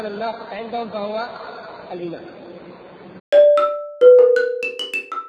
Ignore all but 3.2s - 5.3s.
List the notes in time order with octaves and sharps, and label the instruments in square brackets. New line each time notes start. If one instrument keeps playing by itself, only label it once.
[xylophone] D5
E6
B4
A#4
F#6
E7
F#7
E7
E6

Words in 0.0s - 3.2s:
الناطق عندهم فهو الإمام